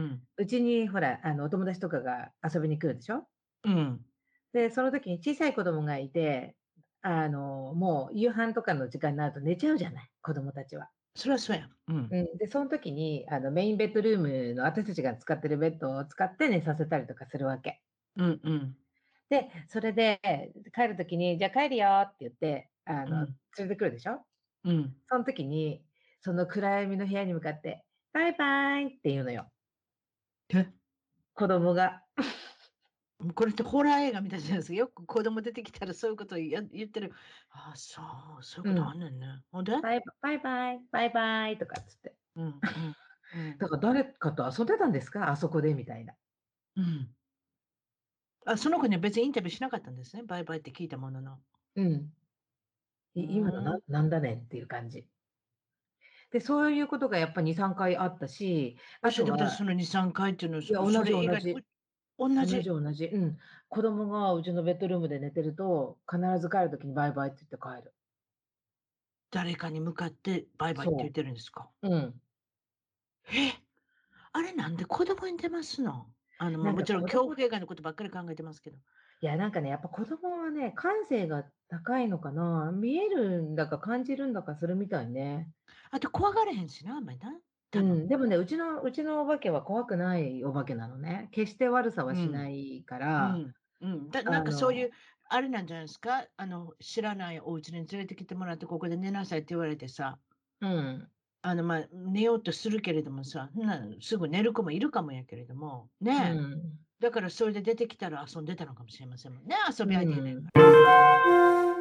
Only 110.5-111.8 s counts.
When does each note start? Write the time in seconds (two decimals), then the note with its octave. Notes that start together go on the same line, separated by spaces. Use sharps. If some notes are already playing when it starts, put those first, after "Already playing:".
110.56 D3 F3 A4 A#4
110.73 C5
110.86 F#5
111.25 F4